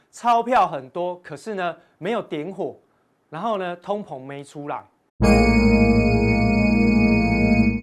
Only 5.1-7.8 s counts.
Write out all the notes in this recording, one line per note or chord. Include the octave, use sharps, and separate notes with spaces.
A#1 A2 G#3 A#3 C#7 D#7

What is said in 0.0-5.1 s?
钞票很多，可是呢没有点火，然后呢通膨没出来，